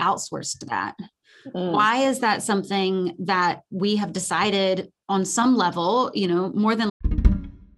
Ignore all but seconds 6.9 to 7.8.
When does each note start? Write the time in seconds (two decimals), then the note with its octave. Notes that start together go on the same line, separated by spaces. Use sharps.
7.04 F4
7.11 D#4
7.18 C4
7.25 G3
7.31 C#4